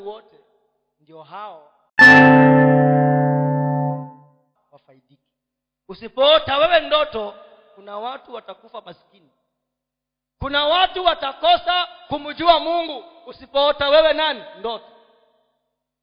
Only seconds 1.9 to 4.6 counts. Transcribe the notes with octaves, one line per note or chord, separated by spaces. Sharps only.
D3 C4 A5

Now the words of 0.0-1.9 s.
uote ndio hao